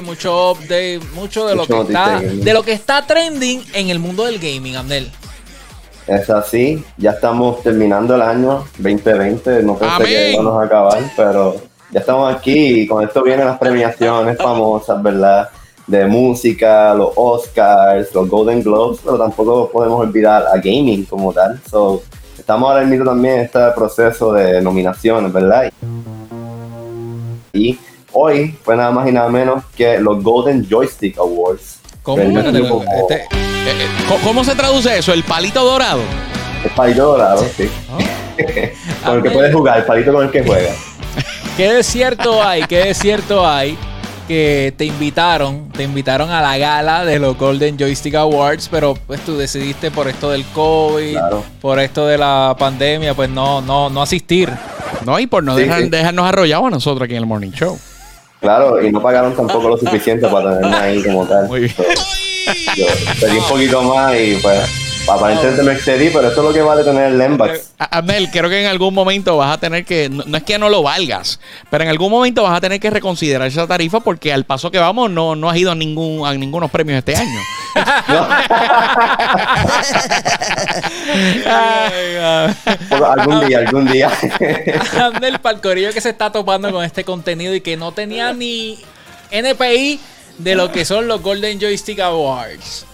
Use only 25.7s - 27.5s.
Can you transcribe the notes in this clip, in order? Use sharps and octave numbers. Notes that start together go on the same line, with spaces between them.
A#2
A2
A#2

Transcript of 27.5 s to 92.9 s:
Y hoy fue nada más y nada menos que los Golden Joystick Awards. ¿Cómo? Este- Eh, eh, ¿cómo- ¿Cómo se traduce eso? ¿El palito dorado? El palito dorado, sí. con el que Amén. puedes jugar, el palito con el que juegas. ¿Qué desierto hay? ¿Qué desierto hay? que te invitaron, te invitaron a la gala de los Golden Joystick Awards, pero pues tú decidiste por esto del COVID, Claro. por esto de la pandemia, pues no, no, no asistir. No, y por no Sí, dejar- sí. dejarnos arrollados a nosotros aquí en el Morning Show. Claro, y no pagaron tampoco lo suficiente para tenerme ahí como tal. Muy bien. Yo pedí un poquito más y pues aparentemente me excedí, pero esto es lo que vale tener el Lembax. A- Abnel, creo que en algún momento vas a tener que, no, no es que no lo valgas, pero en algún momento vas a tener que reconsiderar esa tarifa porque al paso que vamos no, no has ido a ningún a ningunos premios este año. Algún día, algún día. Andel Palcorillo que se está topando con este contenido y que no tenía ni NPI de lo que son los Golden Joystick Awards.